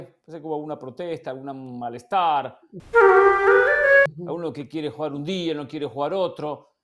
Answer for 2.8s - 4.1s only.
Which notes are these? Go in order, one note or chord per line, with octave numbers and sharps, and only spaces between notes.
A#4
G4
F#4
G4
A#4
B4
D5
C#5